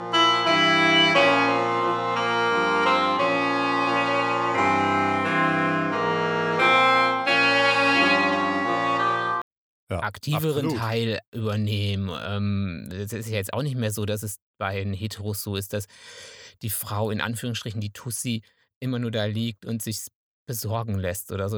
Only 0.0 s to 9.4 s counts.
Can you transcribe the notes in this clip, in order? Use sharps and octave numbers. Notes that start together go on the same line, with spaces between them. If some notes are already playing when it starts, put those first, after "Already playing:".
Already playing: A#2 F3
E4
G2 E3 E4
A#2 F3 C#4
C4
A#2 F3
A#3
G2 F3
C4
A#2 F3 C#4
A#2 F3
G2 E3 C4
G2 E3
G#2 E3 A#3
A#2 F3 C4
A#2 F3 C#4
G2 F3
C#4
A#2 F3
G4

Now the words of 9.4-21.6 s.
ja, aktiveren absolut. Teil übernehmen. Ähm, es ist ja jetzt auch nicht mehr so, dass es bei den Heteros so ist, dass die Frau in Anführungsstrichen, die Tussi, immer nur da liegt und sich besorgen lässt oder so.